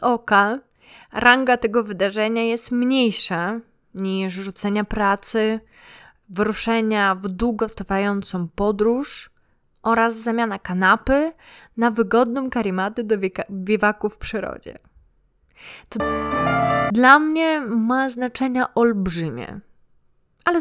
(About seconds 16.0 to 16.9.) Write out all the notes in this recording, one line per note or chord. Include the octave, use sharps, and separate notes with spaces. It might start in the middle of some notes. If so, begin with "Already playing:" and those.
Already playing: D2 D5
C3 E3 D5
F5
E5
D5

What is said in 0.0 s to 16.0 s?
oka ranga tego wydarzenia jest mniejsza niż rzucenia pracy, wyruszenia w długotrwającą podróż oraz zamiana kanapy na wygodną karimatę do biwaku w przyrodzie. To